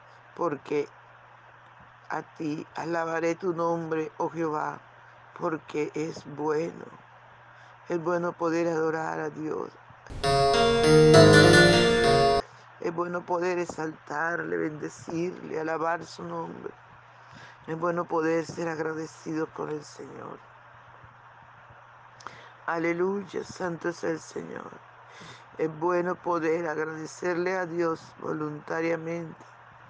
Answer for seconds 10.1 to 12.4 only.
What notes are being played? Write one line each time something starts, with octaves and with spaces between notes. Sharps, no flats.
C#3
A#3
D#3
G#2 E4 E5
D4 D5
F3
D4 D5
A#3
C#3